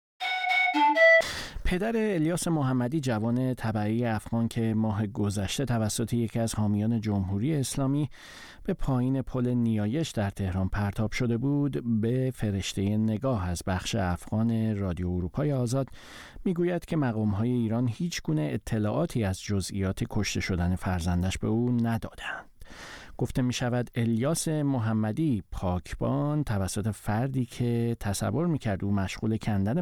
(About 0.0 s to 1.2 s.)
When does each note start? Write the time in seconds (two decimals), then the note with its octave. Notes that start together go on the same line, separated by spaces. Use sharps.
0.21 F#5
0.49 F#5
0.74 D4
0.95 E5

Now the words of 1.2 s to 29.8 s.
پدر الیاس محمدی جوان طبعی افغان که ماه گذشته توسط یکی از حامیان جمهوری اسلامی به پایین پل نیایش در تهران پرتاب شده بود به فرشته نگاه از بخش افغان رادیو اروپای آزاد می‌گوید که مقامهای ایران هیچ گونه اطلاعاتی از جزئیات کشته شدن فرزندش به او ندادند. گفته می شود الیاس محمدی پاکبان توسط فردی که تصور می کرد او مشغول کندن